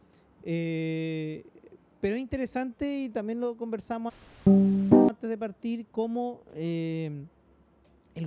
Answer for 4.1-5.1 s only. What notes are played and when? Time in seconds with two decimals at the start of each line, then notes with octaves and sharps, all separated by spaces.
4.47 G3
4.91 B3 D#4 G4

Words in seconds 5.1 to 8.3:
antes de partir, cómo eh, el